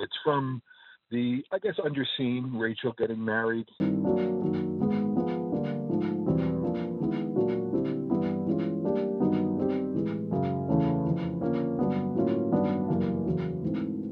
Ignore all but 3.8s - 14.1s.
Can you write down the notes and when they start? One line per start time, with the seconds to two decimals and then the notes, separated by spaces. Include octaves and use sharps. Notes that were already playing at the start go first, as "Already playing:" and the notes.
Already playing: G2 D#3 G3 C4 E4
4.04 F#3 A#3 D4
4.41 F#2 D#3 F#3 A#3
4.79 G#2 D#3 G#3 B3
5.15 F3 G#3 B3
5.52 D3 G3 A#3
5.89 G#2 F3 A3
6.26 E2 B2 G3 C4
6.63 F3 A#3 D4
7.00 D#3 G#3 B3 E4
7.36 A#2 F#3 A#3 D4 F#4
7.73 D3 G3 C4 E4 G4
8.10 G2 E3 G3 B3 E4
8.47 E3 G#3 C#4 F4
8.84 G3 A#3 D4 G4
9.20 G2 D#3 F#3 B3 D#4
9.57 G3 C4 D#4 G4
9.94 A2 E3 G#3
10.31 F#2 C#3 F#3
10.68 E2 C#3 E3 A3 C#4
11.05 F2 C#3 E3
11.41 D3 F3 A#3 C#4
11.79 G2 D3 F#3 B3 D4
12.15 A2 F#3 A#3 C#4 F4
12.51 G2 D#3 F#3 B3 D4
12.88 F#2 C#3 E3 G3 A#3
13.26 E2 C#3 F#3
13.63 G#2 E3 A3 C4